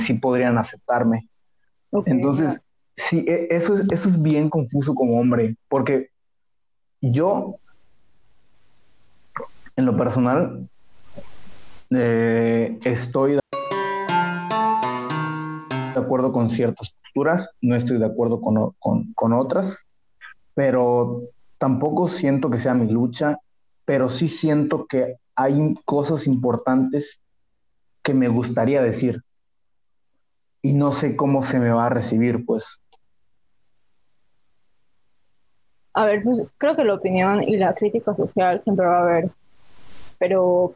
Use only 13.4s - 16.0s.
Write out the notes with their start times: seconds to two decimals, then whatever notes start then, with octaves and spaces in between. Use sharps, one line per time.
13.53 C#5
13.71 G3
14.09 F3
14.50 A3
14.83 B2
15.10 D#3
15.71 C3